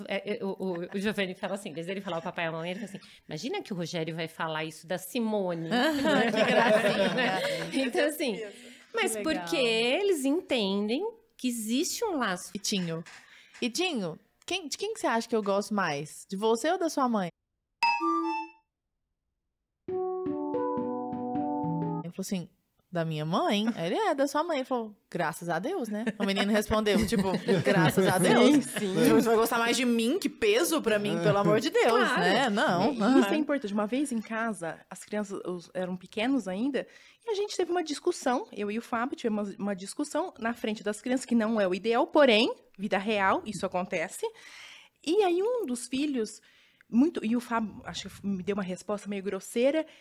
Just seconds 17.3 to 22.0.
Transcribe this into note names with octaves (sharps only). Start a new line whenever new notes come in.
G#5 A#5
E4 D6
A5
F#4
D4
B4
B3
B3
D4
E3
G#4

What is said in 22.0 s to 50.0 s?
Ele falou assim, da minha mãe? Ele é, da sua mãe. Ele falou, graças a Deus, né? O menino respondeu, tipo, graças a Deus. sim. Tipo, Você vai gostar mais de mim? Que peso pra mim, pelo amor de Deus, Claro. né? Não. E Isso é importante. Uma vez em casa, as crianças os- eram pequenos ainda, e a gente teve uma discussão, eu e o Fábio tivemos uma, uma discussão na frente das crianças, que não é o ideal, porém, vida real, isso acontece. E aí um dos filhos, muito, e o Fábio, acho que me deu uma resposta meio grosseira,